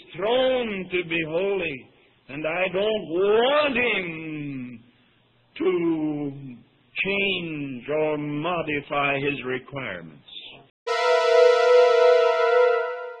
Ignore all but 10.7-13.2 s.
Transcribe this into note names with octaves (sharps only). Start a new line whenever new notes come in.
A#4 B4 E5 F5